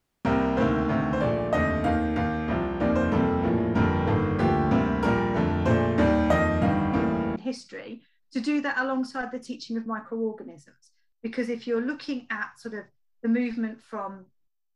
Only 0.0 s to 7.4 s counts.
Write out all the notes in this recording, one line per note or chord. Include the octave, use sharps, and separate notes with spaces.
C2 C3 G3 A#3 A#4
D2 C3 D#3 A#3 C5
D2 C3 D#3
C5
A#1 A#2 A3 D5
F1 D#2 D3 A3 D#5
D#2 D#3 A#3 F5
D#2 D#3 A#3 F5
C2 C3 F3
F1 D#2 D#3 A#3 D5
C5
F2 C3 G3 A#3 A4
A#1 A2 F3 A#3
G1 F2 D3 G3 A#3 A#4
G1 G2 D#3 A#3 A4
D2 D3 F3 A#3 G4
D2 C3 G3 A#3
A#1 A#2 G3 A#4
F2 D3 A3
A#1 A#2 A3 C5
D#2 D#3 G3 D5
F2 D#3 A#3 D#5
G1 G2 D#3 G3 F5
A1 A2 G3 A#3